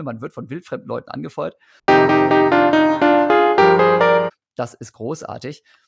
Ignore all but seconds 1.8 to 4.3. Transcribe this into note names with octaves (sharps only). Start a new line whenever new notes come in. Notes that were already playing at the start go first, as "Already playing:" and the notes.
F2 C3 D#3 D#4 G4
D#4 G4
D#4 G4
D4 F4
D#4
D4 F4
F4 G#4
G2 F3 G4 A#4
G#4 C5
A#4 D5